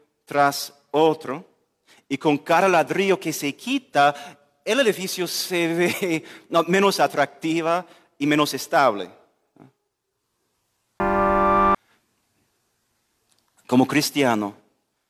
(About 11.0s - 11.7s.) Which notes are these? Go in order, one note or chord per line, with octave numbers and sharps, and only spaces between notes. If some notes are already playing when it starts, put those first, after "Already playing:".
Already playing: G3 D4 F4
D6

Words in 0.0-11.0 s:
tras otro y con cada ladrillo que se quita, el edificio se ve menos atractiva y menos estable.